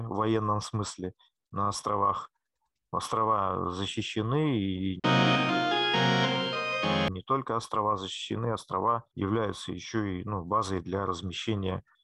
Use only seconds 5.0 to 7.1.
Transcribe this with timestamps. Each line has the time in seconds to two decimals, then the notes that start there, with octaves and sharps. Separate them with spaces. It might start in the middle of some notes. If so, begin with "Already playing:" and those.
5.04 C3 F#3 A#3 D#4
5.26 D#4
5.49 F4
5.71 G#4
5.93 C3 F#3 A#3 A#4
6.23 C5
6.53 D#5
6.72 C5
6.82 F2 D#3 G#3 C4 C#5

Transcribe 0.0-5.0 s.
в военном смысле на островах. Острова защищены, и